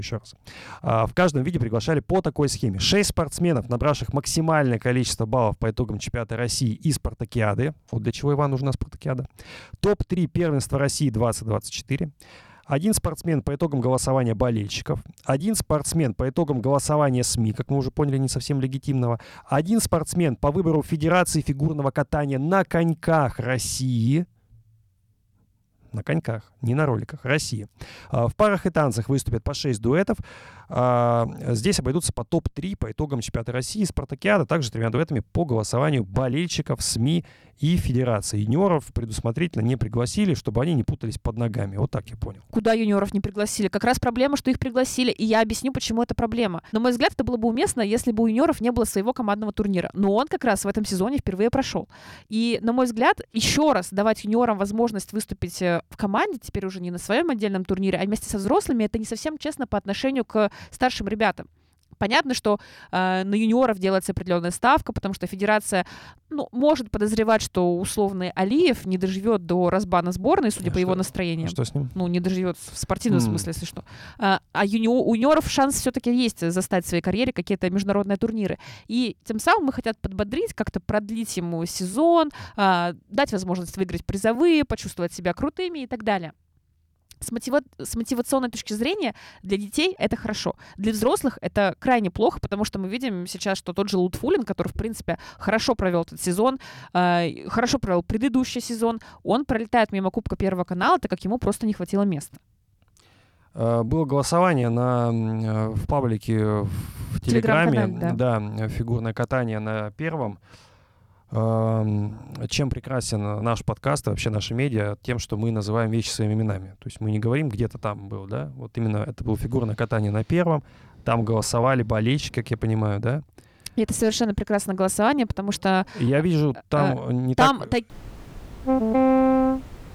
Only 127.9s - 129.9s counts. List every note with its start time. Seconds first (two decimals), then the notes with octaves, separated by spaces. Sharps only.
128.66 C4
128.80 A3
128.94 C4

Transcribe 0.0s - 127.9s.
еще раз. А, В каждом виде приглашали по такой схеме. 6 спортсменов, набравших максимальное количество баллов по итогам чемпионата России и спартакиады. Вот для чего, Иван, нужна спартакиада. Топ-3 первенства России 2024. Один спортсмен по итогам голосования болельщиков, один спортсмен по итогам голосования СМИ, как мы уже поняли, не совсем легитимного, один спортсмен по выбору Федерации фигурного катания на коньках России, на коньках, не на роликах, России. А, В парах и танцах выступят по 6 дуэтов. А, Здесь обойдутся по топ-3 по итогам чемпионата России, Спартакиада, также тремя дуэтами по голосованию болельщиков, СМИ и Федерация. Юниоров предусмотрительно не пригласили, чтобы они не путались под ногами. Вот так я понял. Куда юниоров не пригласили? Как раз проблема, что их пригласили, и я объясню, почему это проблема. На мой взгляд, это было бы уместно, если бы у юниоров не было своего командного турнира. Но он как раз в этом сезоне впервые прошел. И, на мой взгляд, еще раз давать юниорам возможность выступить э, в команде, теперь уже не на своем отдельном турнире, а вместе со взрослыми, это не совсем честно по отношению к старшим ребятам. Понятно, что э, на юниоров делается определенная ставка, потому что федерация ну, может подозревать, что условный Алиев не доживет до разбана сборной, судя А по его что- настроению. А что с ним? Ну, не доживет в спортивном М. смысле, если что. А, а юнио- у юниоров шанс все-таки есть застать в своей карьере какие-то международные турниры. И тем самым мы хотят подбодрить, как-то продлить ему сезон, а, дать возможность выиграть призовые, почувствовать себя крутыми и так далее. С, мотива- с мотивационной точки зрения для детей это хорошо. Для взрослых это крайне плохо, потому что мы видим сейчас, что тот же Лутфулин, который, в принципе, хорошо провел этот сезон, э, хорошо провел предыдущий сезон, он пролетает мимо Кубка Первого канала, так как ему просто не хватило места. Э, Было голосование на, э, в паблике в Телеграме, Телеграм-канале, да, фигурное катание на первом. Чем прекрасен наш подкаст и вообще наши медиа? Тем, что мы называем вещи своими именами. То есть мы не говорим, где-то там был, да? Вот именно это было фигурное катание на первом. Там голосовали болельщики, как я понимаю, да? И это совершенно прекрасное голосование, потому что Я вижу, там не Э, там, так...